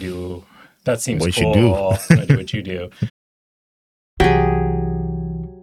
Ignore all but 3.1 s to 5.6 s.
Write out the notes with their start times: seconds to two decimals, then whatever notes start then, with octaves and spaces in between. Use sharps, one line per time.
4.20 C2 E3 F#3 G4 G#4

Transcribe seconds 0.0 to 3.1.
do that seems What you cool. do." I want to do what you do."